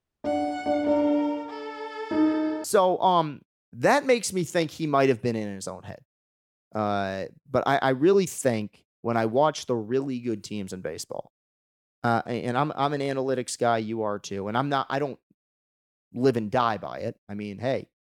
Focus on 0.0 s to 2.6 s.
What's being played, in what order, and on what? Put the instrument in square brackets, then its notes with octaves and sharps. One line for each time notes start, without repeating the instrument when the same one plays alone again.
[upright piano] D4 [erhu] F#5
[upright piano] D4
[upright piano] D4 [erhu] A#4
[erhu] A4
[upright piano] D#4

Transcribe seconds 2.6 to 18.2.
So um that makes me think he might have been in his own head. Uh, but I, I really think when I watch the really good teams in baseball, uh, and I'm I'm an analytics guy, you are too, and I'm not I don't live and die by it. I mean, hey,